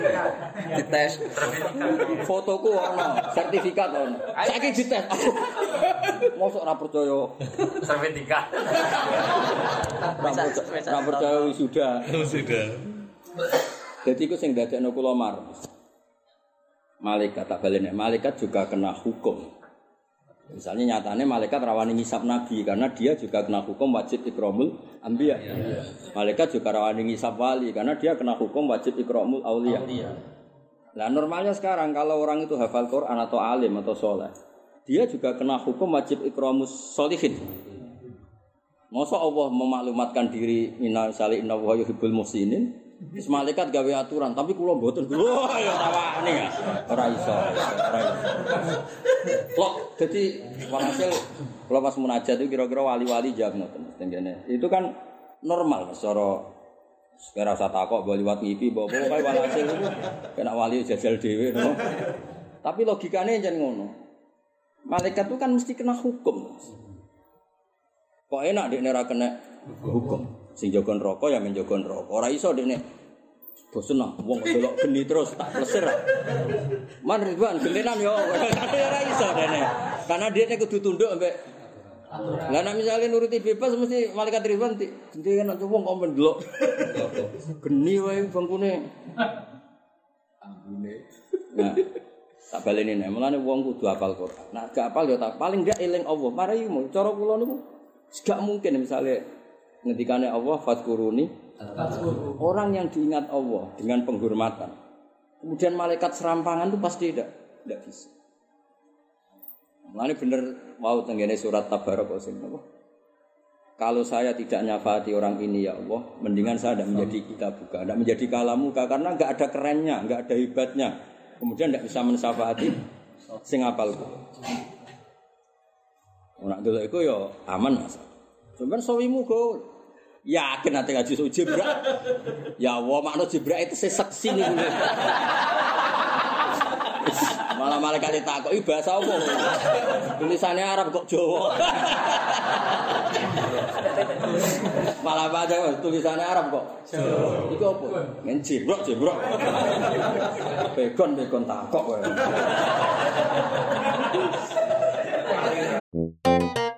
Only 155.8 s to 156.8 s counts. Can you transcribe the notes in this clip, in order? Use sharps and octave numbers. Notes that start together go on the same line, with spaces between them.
E2
F2 C4
B3
A#3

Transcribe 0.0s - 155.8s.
Dites. Fotoku ono, sertifikat ono. Saiki dites. Mosok ora percaya. Sertifikat. Ora percaya- wisuda. Sudah. Jadi itu sing dadekno kula mar. Malaikat tak balene, malaikat juga kena hukum. Misalnya nyatanya malaikat rawani ngisap nabi karena dia juga kena hukum wajib ikromul ambiya. Malaikat juga rawani ngisap wali karena dia kena hukum wajib ikromul aulia. Nah normalnya sekarang kalau orang itu hafal Quran atau alim atau soleh, dia juga kena hukum wajib ikromus solihin. Masa Allah memaklumatkan diri minna sali inna wa yuhibbul muhsinin. Terus malaikat gawe aturan, tapi kula mboten. Wah, ya ora wani ya. Ora iso, ora iso. Lok, jadi walhasil kalau pas munajat itu kira-kira wali-wali jawab ngoten tenggene. Itu kan normal Mas cara Kira usah takok bawa liwat ngipi, bawa kayak walhasil itu kena wali jajal dewe, no. Tapi logikanya jangan ngono. Malaikat itu kan mesti kena hukum. Kok enak dia nera kena hukum. Sing jogon rokok ya menjogon rokok. Ora iso dia bosen lah, wong delok geni terus tak plesir. Man Ridwan gentenan yo. Ora iso dene. Karena dia nek kudu tunduk ambek lah nek misale nuruti bebas mesti malaikat Ridwan di kan wong kok mendelok. Geni wae bangkune. Nah, tak baleni nek mulane wong kudu hafal Quran. Nah, gak hafal ya tak paling gak eling Allah. Mari mu cara kula niku gak mungkin misalnya ngendikane Allah fadkuruni orang yang diingat Allah dengan penghormatan. Kemudian malaikat serampangan itu pasti tidak tidak bisa. Mulane bener mau tenggene surat sing apa? Kalau saya tidak nyafati orang ini ya Allah, mendingan saya tidak menjadi kita buka, tidak menjadi kalamuka karena nggak ada kerennya, nggak ada hebatnya. Kemudian tidak bisa mensafati sing apalku. Nak dulu itu ya aman mas. Cuman sawimu go. Yakin nanti ngaji so jebrak. Ya Allah makna jebrak itu seseksi nih. Malah malaikat ditakoki bahasa apa? Tulisannya Arab kok Jawa. Malah baca tulisannya Arab kok. Jawa. Iku apa? Ngen jebrok jebrok. Begon begon takok kowe.